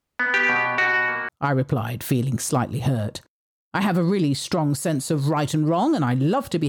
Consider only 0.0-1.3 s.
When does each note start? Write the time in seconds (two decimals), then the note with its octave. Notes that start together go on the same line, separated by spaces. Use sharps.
0.19 B3
0.34 G4
0.49 B2
0.78 B2 F#4
1.08 A#3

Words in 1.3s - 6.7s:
I replied, feeling slightly hurt. I have a really strong sense of right and wrong, and I love to be